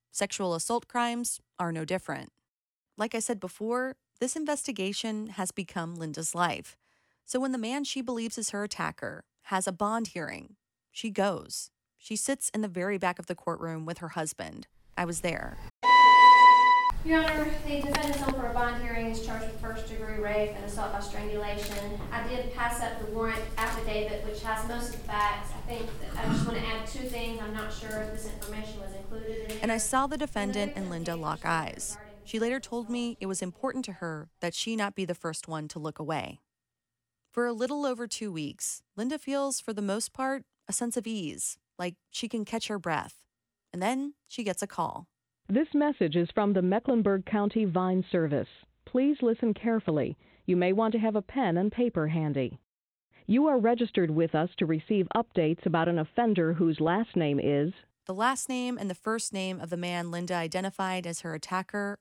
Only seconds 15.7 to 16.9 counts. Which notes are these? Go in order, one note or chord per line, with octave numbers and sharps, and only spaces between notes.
B5